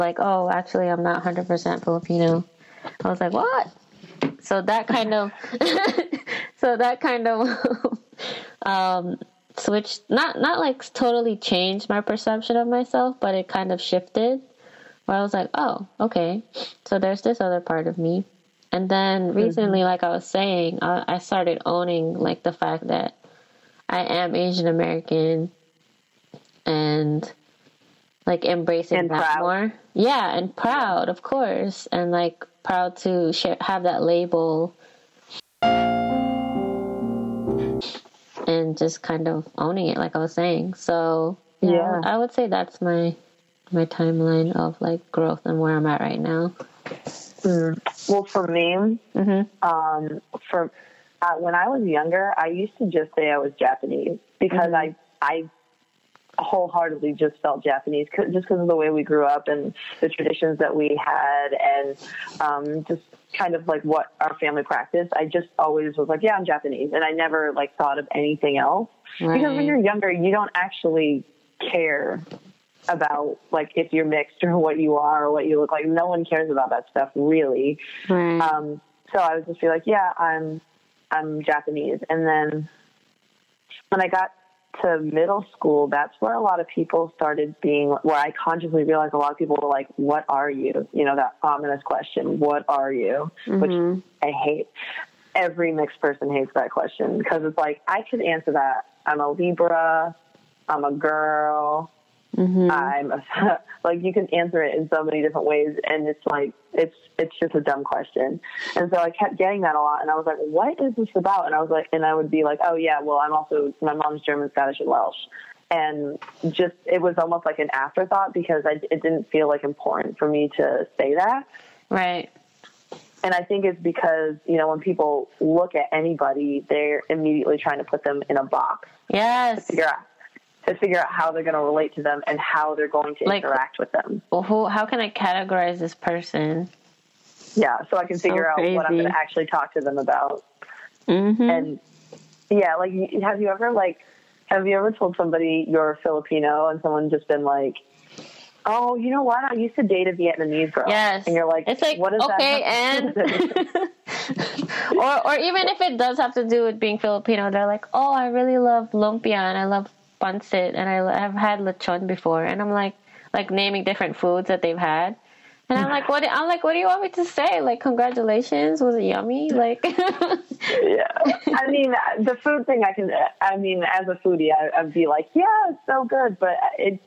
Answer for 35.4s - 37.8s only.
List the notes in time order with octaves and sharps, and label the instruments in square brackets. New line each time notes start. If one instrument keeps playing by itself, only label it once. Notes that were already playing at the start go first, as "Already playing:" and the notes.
[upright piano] A#1 [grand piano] F5
[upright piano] C4
G3
A#2
C2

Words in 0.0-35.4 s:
Like, oh, actually, I'm not 100% Filipino. I was like, what? So that kind of, so that kind of, um, switched, not, not like totally changed my perception of myself, but it kind of shifted where I was like, oh, okay. So there's this other part of me. And then recently, mm-hmm. like I was saying, I, I started owning like the fact that I am Asian American and like embracing and that proud. more. Yeah, and proud, of course, and like proud to share, have that label